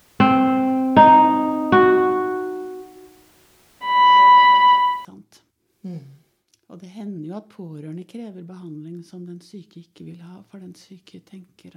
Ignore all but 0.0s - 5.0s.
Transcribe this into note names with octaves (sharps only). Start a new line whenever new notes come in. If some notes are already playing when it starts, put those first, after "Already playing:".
C4
D#4
F#4
B5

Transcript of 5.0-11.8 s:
sant. Mm. Og det hender jo at pårørende krever behandling som den syke ikke vil ha, for den syke tenker